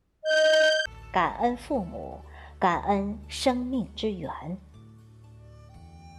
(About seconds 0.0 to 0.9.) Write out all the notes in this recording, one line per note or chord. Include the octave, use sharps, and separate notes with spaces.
D#5 G6